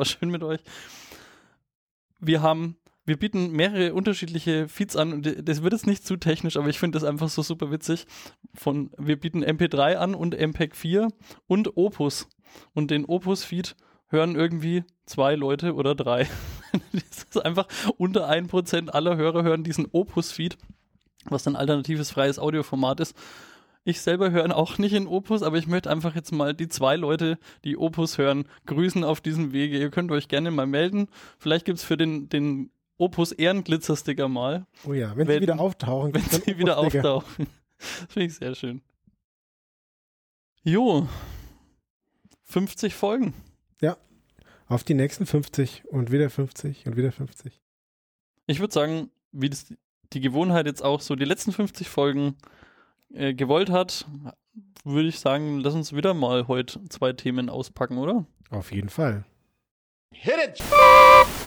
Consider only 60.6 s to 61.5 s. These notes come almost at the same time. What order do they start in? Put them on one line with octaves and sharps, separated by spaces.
D5 D6 C5 B5